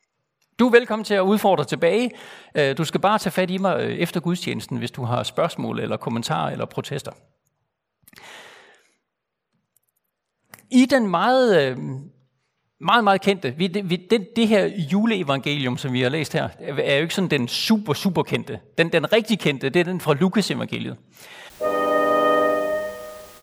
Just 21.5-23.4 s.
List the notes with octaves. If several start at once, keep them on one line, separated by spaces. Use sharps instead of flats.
E2 G2 D#5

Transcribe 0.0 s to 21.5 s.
Du er velkommen til at udfordre tilbage. Øh, du skal bare tage fat i mig øh, efter gudstjenesten, hvis du har spørgsmål eller kommentarer eller protester. I den meget, øh, meget, meget kendte, vi, det, det, det her juleevangelium, som vi har læst her, er jo ikke sådan den super, super kendte. Den, den rigtig kendte, det er den fra Lukas evangeliet.